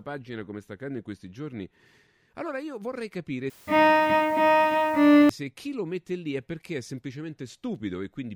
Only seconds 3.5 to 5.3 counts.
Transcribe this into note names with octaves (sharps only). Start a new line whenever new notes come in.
D#4
D#4
D4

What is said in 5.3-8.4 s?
se chi lo mette lì è perché è semplicemente stupido e quindi